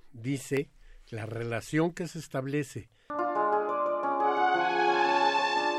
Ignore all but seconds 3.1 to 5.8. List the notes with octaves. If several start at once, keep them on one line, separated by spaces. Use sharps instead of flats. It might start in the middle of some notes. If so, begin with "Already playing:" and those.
Already playing: D4
F4
G#3
G#4
D5
D5
C#4
G#4 F#5
G#4
F3 G#5
G#4
C#4 A5
C#4
G#4
C#5
D4